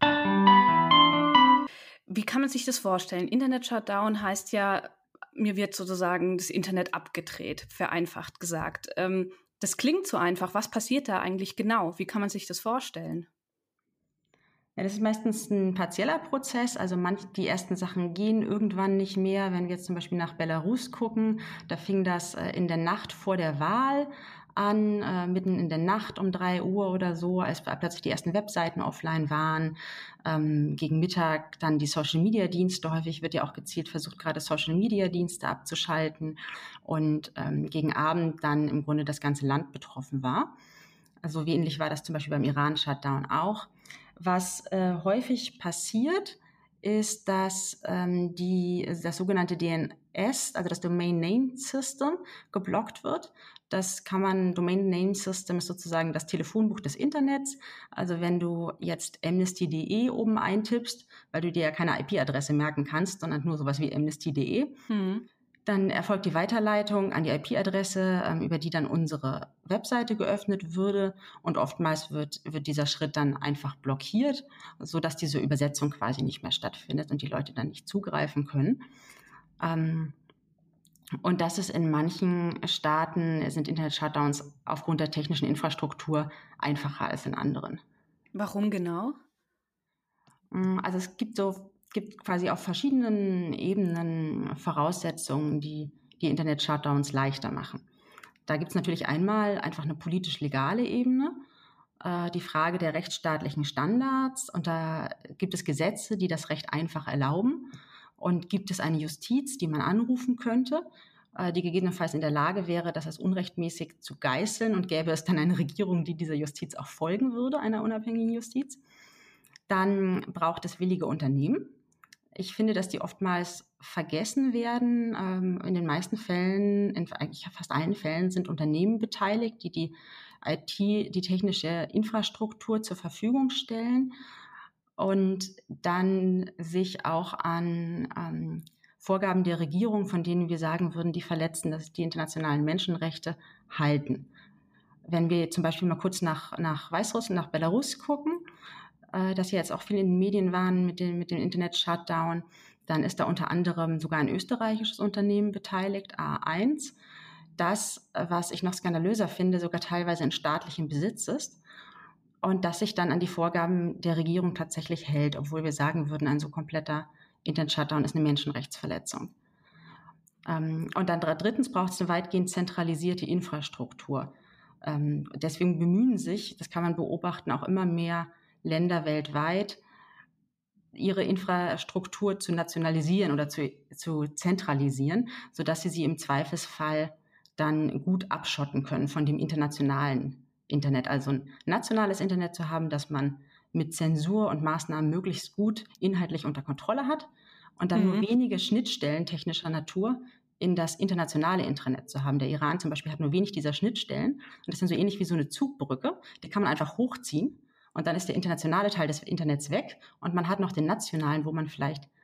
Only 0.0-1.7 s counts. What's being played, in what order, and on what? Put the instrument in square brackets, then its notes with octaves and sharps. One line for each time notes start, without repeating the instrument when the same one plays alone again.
[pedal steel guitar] D4 A5
G3
B3 B5
E3
D4 C6
D4
C4 B5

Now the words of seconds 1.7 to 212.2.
wie kann man sich das vorstellen? Internet-Shutdown heißt ja, mir wird sozusagen das Internet abgedreht, vereinfacht gesagt. Ähm, das klingt so einfach. Was passiert da eigentlich genau? Wie kann man sich das vorstellen? Ja, das ist meistens ein partieller Prozess. Also manch, die ersten Sachen gehen irgendwann nicht mehr. Wenn wir jetzt zum Beispiel nach Belarus gucken, da fing das äh, in der Nacht vor der Wahl an, äh, mitten in der Nacht um drei Uhr oder so, als plötzlich die ersten Webseiten offline waren. Ähm, gegen Mittag dann die Social Media Dienste. Häufig wird ja auch gezielt versucht, gerade Social Media Dienste abzuschalten. Und ähm, gegen Abend dann im Grunde das ganze Land betroffen war. Also wie ähnlich war das zum Beispiel beim Iran-Shutdown auch. Was äh, häufig passiert, ist, dass ähm, die, das sogenannte DNS, also das Domain Name System, geblockt wird. Das kann man, Domain Name System ist sozusagen das Telefonbuch des Internets. Also wenn du jetzt amnesty.de oben eintippst, weil du dir ja keine IP-Adresse merken kannst, sondern nur sowas wie amnesty.de, hm. Dann erfolgt die Weiterleitung an die IP-Adresse, ähm, über die dann unsere Webseite geöffnet würde. Und oftmals wird, wird dieser Schritt dann einfach blockiert, so dass diese Übersetzung quasi nicht mehr stattfindet und die Leute dann nicht zugreifen können. Ähm, und das ist in manchen Staaten, sind Internet-Shutdowns aufgrund der technischen Infrastruktur einfacher als in anderen. Warum genau? Mm, also es gibt so gibt quasi auf verschiedenen Ebenen Voraussetzungen, die die Internet-Shutdowns leichter machen. Da gibt es natürlich einmal einfach eine politisch-legale Ebene, äh, die Frage der rechtsstaatlichen Standards. Und da gibt es Gesetze, die das Recht einfach erlauben. Und gibt es eine Justiz, die man anrufen könnte, äh, die gegebenenfalls in der Lage wäre, das als unrechtmäßig zu geißeln und gäbe es dann eine Regierung, die dieser Justiz auch folgen würde, einer unabhängigen Justiz. Dann braucht es willige Unternehmen, ich finde, dass die oftmals vergessen werden. Ähm, in den meisten Fällen, in eigentlich fast allen Fällen sind Unternehmen beteiligt, die die IT, die technische Infrastruktur zur Verfügung stellen und dann sich auch an ähm, Vorgaben der Regierung, von denen wir sagen würden, die verletzen dass die internationalen Menschenrechte, halten. Wenn wir zum Beispiel mal kurz nach, nach Weißrussland, nach Belarus gucken, äh, dass sie jetzt auch viel in den Medien waren mit dem, mit dem Internet-Shutdown. Dann ist da unter anderem sogar ein österreichisches Unternehmen beteiligt, A1, das, was ich noch skandalöser finde, sogar teilweise in staatlichem Besitz ist und das sich dann an die Vorgaben der Regierung tatsächlich hält, obwohl wir sagen würden, ein so kompletter Internet-Shutdown ist eine Menschenrechtsverletzung. Ähm, und dann drittens braucht es eine weitgehend zentralisierte Infrastruktur. Ähm, deswegen bemühen sich, das kann man beobachten, auch immer mehr Länder weltweit, ihre Infrastruktur zu nationalisieren oder zu, zu zentralisieren, so dass sie sie im Zweifelsfall dann gut abschotten können von dem internationalen Internet. Also ein nationales Internet zu haben, das man mit Zensur und Maßnahmen möglichst gut inhaltlich unter Kontrolle hat und dann mhm. nur wenige Schnittstellen technischer Natur in das internationale Intranet zu haben. Der Iran zum Beispiel hat nur wenig dieser Schnittstellen und das sind so ähnlich wie so eine Zugbrücke. Die kann man einfach hochziehen und dann ist der internationale Teil des Internets weg und man hat noch den nationalen, wo man vielleicht